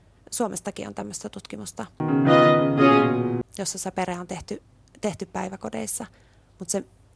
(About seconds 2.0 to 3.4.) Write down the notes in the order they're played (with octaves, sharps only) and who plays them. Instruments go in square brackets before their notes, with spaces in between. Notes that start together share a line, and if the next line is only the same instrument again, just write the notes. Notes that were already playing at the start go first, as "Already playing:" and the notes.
Already playing: [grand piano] B2 D#3
C#3
[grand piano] D#3 [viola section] B3 F4 B4 D#5
[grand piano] D#3
C#3
[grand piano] B2 [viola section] C#4 F4 G#4 D#5
[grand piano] A#2
B2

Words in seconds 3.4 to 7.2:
jossa saperea on tehty, tehty päiväkodeissa, mutta se